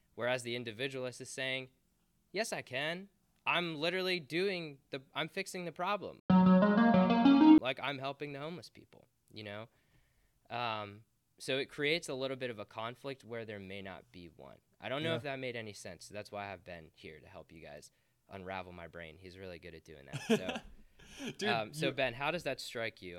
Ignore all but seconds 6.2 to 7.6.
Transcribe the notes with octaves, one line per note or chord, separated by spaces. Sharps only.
F#3
F#3
G#3
A#3
F#3
A#3
C#4
D#4